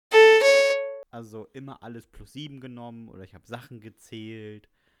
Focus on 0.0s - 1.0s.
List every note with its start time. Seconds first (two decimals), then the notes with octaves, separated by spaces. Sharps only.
0.12 A4
0.43 C#5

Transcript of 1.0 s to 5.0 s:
Also immer alles plus sieben genommen oder ich habe Sachen gezählt